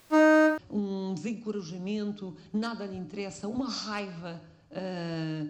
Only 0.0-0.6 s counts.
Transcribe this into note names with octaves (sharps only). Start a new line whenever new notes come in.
D#4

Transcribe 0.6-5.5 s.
um desencorajamento, nada lhe interessa, uma raiva, uh,